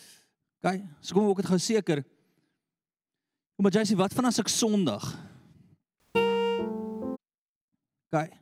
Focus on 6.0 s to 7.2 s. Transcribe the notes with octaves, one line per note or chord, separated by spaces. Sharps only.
G3 A#4
A3
C4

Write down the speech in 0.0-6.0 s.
OK, so kom ek dit gou seker. Kom maar sê wat van as ek sondig?